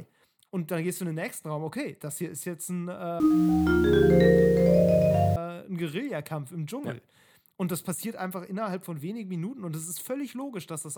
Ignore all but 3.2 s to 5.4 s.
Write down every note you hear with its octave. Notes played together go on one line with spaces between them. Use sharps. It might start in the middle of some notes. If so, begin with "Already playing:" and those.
Already playing: D#4
F3
D#2
A#3 F4
D3 G#4
G4
F3
C5
A#3 A#4
F3 A#4
F3 C5
D5
G2 D#5
D3 D#5
D#5
G2 F5